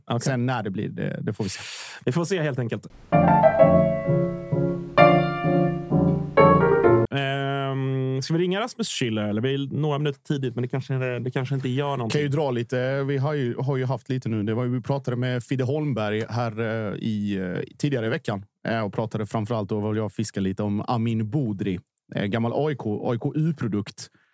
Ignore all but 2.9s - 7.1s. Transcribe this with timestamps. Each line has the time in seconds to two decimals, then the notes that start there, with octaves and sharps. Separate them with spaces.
3.12 F2 D3 A3 C#4 D5 F5
3.23 G5
3.28 F5 A5
3.43 E5 G5
3.59 F2 D3 A3 C#4 C#5 E5
4.05 C#3 F3 C#4
4.52 C#3 F3 C#4
4.98 D3 F3 C#4 D5 F5
5.44 D3 F3 C#4
5.90 F2 D3 G3 C#4
6.37 F2 D3 G3 C#4 A4 C#5
6.60 G4 A#4
6.71 G4 A#4
6.84 A#2 A3 C#4 F4 A4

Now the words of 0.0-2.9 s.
Okej. Sen när det blir, det, det får vi se. Vi får se helt enkelt.